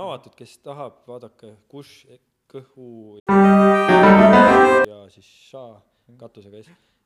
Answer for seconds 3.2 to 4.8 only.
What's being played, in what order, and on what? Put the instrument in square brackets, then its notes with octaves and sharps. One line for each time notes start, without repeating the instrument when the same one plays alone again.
[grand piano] G3 [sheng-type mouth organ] G4
[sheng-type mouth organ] D#5
G4
G5
[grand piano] F#3 [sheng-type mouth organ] D#4
[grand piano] G3 [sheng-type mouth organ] A4
[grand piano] A3 [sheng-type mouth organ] D#4
[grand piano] B3 [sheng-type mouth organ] C5
[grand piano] C4 [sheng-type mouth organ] G4
[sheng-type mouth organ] C5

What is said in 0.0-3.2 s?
on avatud, kes tahab, vaadake, Kush, Kõhu